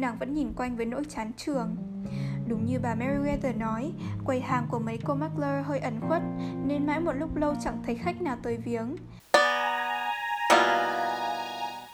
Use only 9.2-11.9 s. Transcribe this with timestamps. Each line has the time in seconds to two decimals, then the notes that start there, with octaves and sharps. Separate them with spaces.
9.34 B3 D5 G#5 A#5
10.50 B2 G3 A#3 B3 E4 F4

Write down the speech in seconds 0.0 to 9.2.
nàng vẫn nhìn quanh với nỗi chán trường. Đúng như bà Meriwether nói, quầy hàng của mấy cô Makler hơi ẩn khuất, nên mãi một lúc lâu chẳng thấy khách nào tới viếng.